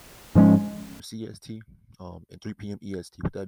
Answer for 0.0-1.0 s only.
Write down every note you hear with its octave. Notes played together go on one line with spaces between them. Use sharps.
G#2 F3 G#3 C#4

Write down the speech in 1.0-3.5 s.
CST, um, and 3 p.m. EST. With that